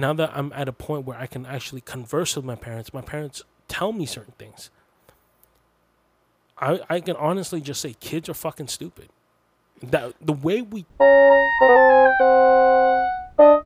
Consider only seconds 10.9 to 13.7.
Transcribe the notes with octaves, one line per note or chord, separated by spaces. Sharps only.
C#4 A#5
A#5
C4 A#5
B3
C4 A5
G#5
G5
C4 F#5
D4 D#5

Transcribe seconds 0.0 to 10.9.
now that I'm at a point where I can actually converse with my parents, my parents tell me certain things. I I can honestly just say kids are fucking stupid. That the way we